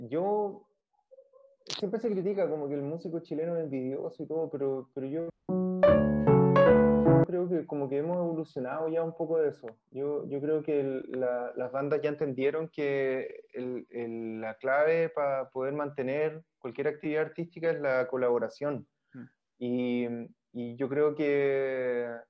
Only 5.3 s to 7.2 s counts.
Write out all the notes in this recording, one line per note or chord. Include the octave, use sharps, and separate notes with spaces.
F#3
D5
D2 C#5
C#3 F#3 A4
C#5
D2 B4
C#3 E3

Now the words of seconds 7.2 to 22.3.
creo que como que hemos evolucionado ya un poco de eso. Yo, yo creo que la, las bandas ya entendieron que el, el, la clave para poder mantener cualquier actividad artística es la colaboración. Mm. Y, y, yo creo que,